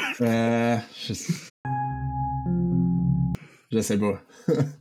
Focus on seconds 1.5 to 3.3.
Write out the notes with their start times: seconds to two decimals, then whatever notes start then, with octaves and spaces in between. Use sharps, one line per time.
1.65 C3 G#5
1.91 C#2
2.19 C#2
2.46 F3
2.72 C3
2.99 C#2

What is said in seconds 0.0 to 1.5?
euh, je,